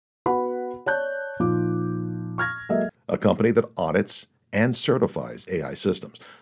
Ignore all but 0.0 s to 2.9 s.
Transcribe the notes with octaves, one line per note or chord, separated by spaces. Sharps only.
B3 F#4 B4 F#5 B5
C#5 D5 A5 F#6 G6
A#2 F3 D#4 F4 D6
C#6 F6 G#6 A#6
F#3 G#3 A#3 A4 D#5 E5